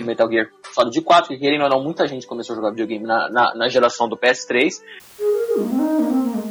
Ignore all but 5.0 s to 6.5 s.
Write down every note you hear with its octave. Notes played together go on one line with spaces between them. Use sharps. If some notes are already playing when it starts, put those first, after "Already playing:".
G#4
A#4
G#4
G#3
A#3
C4
D#4
A#3
C4
A#3
G#3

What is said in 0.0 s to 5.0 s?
do Metal Gear Solid 4, que querendo ou não, muita gente começou a jogar videogame na, na, na geração do PS3, Sim.